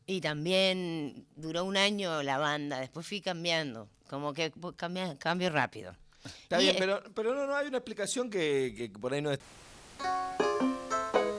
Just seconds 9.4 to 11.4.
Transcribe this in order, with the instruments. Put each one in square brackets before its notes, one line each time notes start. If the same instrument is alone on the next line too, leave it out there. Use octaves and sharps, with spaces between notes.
[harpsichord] C#4 F#4
[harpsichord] F4 D5 [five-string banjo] G#4
[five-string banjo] C4
[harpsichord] A4 C5 E5
[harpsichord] G#3 [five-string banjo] E4 B4 F#5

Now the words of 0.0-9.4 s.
Y también duró un año la banda, después fui cambiando, como que cambia, cambio rápido. Está bien, pero, pero no, no hay una explicación que, que por ahí no es